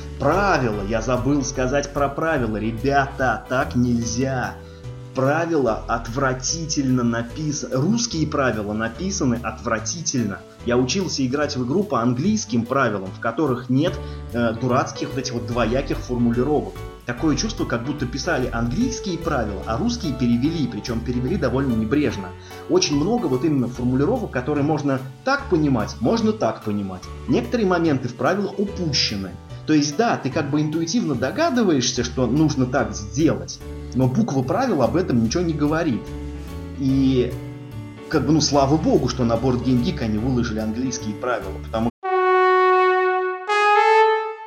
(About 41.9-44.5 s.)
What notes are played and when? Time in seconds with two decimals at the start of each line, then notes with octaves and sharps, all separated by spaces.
42.05 F#4
43.48 G#4
43.76 A4